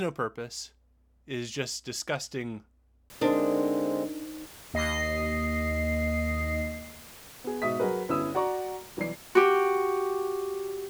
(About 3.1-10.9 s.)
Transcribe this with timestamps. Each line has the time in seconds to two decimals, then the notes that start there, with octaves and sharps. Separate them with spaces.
3.21 D3 G#3 C4 D4 D#4 A#4 C5
4.74 D#2 D#5 C7
7.44 B3 G#4
7.62 G#2 B2 E5 D#6 B6
7.80 F#3 F#4 G#4 A#4 B4
8.09 G1 C#4 E4 D#6 E6
8.35 F#4 D5 A#5 C#6
8.97 B1 E3 F#3 D5 C7
9.35 F#4 G4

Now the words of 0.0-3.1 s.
no purpose, is just disgusting